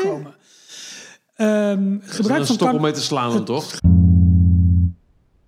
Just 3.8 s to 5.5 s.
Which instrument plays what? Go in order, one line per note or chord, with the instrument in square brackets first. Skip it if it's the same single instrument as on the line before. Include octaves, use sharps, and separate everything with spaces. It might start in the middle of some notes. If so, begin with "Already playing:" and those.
[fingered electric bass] F2 G#2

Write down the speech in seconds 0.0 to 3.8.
doorgekomen. Ehm, Gebruik van om mee te slaan dan, het toch?